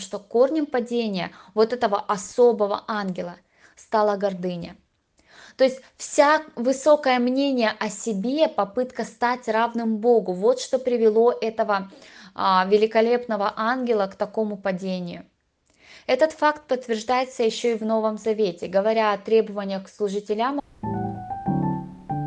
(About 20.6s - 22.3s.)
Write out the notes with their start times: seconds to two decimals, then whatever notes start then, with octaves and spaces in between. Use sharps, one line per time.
20.83 A2 E3 G3 A5
20.94 F#5
21.04 G5
21.15 F#5
21.30 G5
21.46 D3 F#3 C4 E4 G5
21.63 A5
22.09 D3 G5